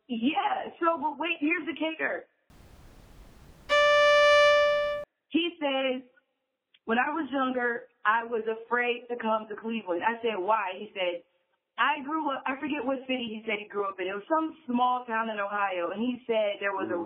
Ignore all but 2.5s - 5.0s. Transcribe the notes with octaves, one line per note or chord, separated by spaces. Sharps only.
D5